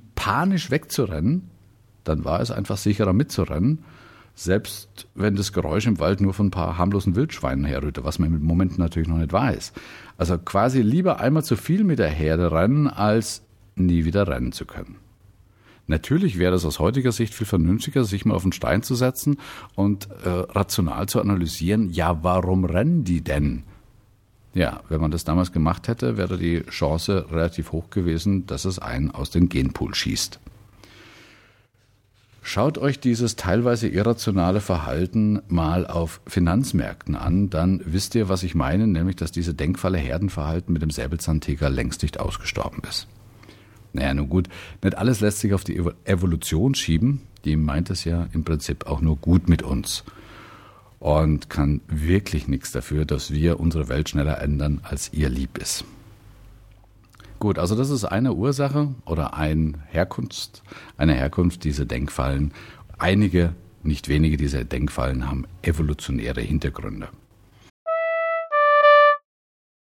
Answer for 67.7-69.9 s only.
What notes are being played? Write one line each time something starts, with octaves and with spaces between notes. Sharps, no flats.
E5
D5
D5